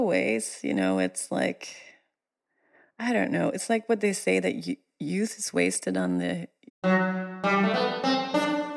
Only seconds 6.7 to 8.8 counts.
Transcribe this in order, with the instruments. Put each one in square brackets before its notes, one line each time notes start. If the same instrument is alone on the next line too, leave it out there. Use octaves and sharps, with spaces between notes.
[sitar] F#3
G3
A3
B3
C4
D4